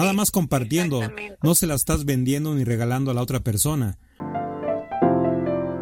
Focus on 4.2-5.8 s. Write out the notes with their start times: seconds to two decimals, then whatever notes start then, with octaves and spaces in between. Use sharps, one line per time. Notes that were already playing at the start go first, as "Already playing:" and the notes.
Already playing: G2 D3 F3 A3 C4
4.35 F5
4.63 D5
4.68 E5
4.91 G5
5.02 F2 C3 F3 C4 E4 F5
5.24 E5
5.46 D5